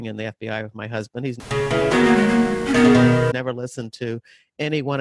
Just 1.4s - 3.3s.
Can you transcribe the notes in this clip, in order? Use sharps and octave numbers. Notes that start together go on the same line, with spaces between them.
C#3
C#3 E3
D#3 F#3 B3
A#3
G#3
A#3
C#4
D#3 B3
C#3
B2 D#3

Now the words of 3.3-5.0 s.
never listened to any one